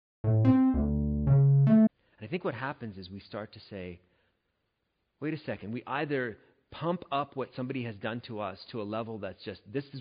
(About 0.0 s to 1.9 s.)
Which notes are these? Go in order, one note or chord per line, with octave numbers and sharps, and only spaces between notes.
A2
C4
D2
C#3
A3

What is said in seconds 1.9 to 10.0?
And I think what happens is we start to say, wait a second, we either pump up what somebody has done to us to a level that's just, this is